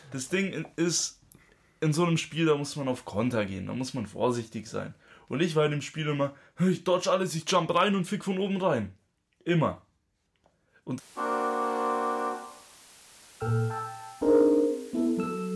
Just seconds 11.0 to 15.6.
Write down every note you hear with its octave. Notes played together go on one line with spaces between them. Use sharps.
A#3 C4 D4 F#4
A#2 A4 G5 E6 F6
G5 A5 E6
C4 D4 D#4 G#4 A#4 C5
B3 E4 A4
F#3 A4 E6